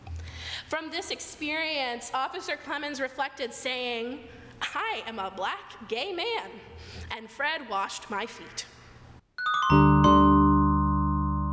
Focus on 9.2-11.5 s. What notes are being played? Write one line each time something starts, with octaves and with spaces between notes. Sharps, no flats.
F#6
D#6
D6
C6
D2 D3 G3 D4 A#5
D2 D3 G3 D4 C6